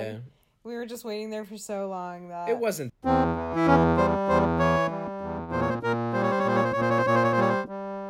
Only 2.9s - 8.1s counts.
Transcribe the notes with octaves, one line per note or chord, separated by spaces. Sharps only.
E2 C4
E3
E4
E2 C#4
G3 C5
E2 C5
E3 C#5
G3
E2
A#2 C5
C#5
C5
A#2 A#4
G3 C5
C#5
C5
C#5
A#2 C5
C#5
C5
A#2 C#5
C5
C#5
C5
A#2 C#5
C5
C#5
C5
G3 C#5
C5
G3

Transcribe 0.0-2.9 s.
And we were just waiting there for so long that It wasn't